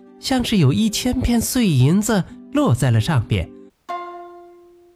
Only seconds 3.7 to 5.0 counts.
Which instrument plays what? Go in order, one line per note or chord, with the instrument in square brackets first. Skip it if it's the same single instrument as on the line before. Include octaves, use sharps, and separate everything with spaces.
[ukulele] F4 F5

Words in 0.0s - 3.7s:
像是有一千片碎银子落在了上边，